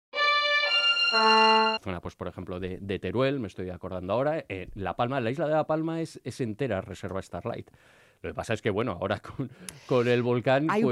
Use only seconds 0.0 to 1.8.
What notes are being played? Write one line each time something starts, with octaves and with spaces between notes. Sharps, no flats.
D5
F6
A3